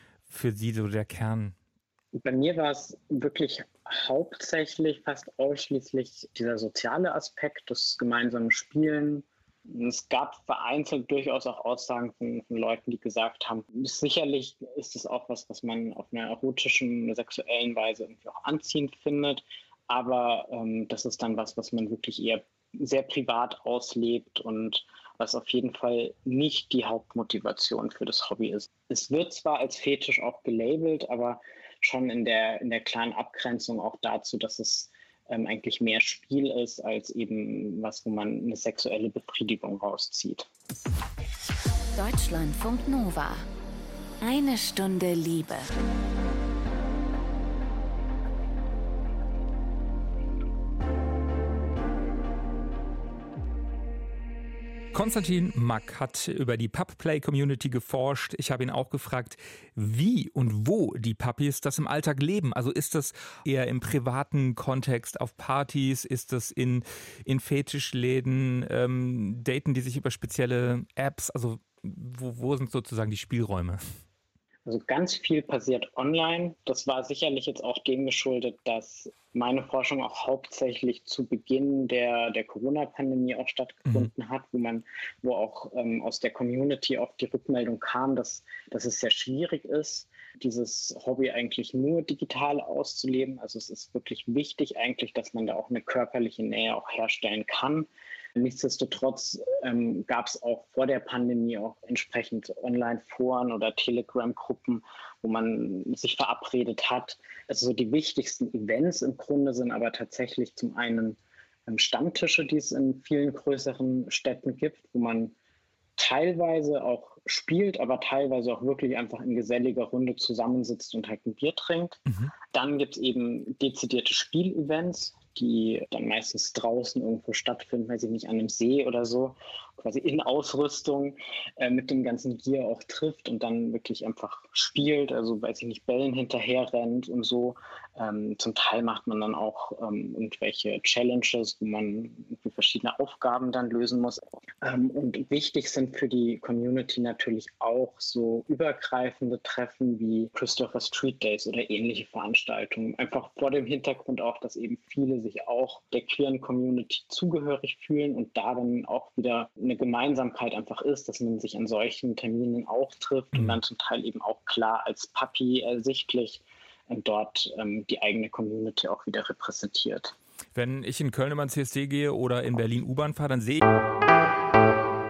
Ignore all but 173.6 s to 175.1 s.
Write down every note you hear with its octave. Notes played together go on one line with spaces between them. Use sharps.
A2 G4
G#4
E3 G4
A2 G4